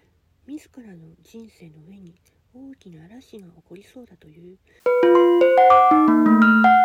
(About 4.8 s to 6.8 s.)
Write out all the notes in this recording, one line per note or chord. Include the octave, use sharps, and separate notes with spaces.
B4
F4
C6
C5
F#5
D6
D#4
A#3
A3
F6
F#5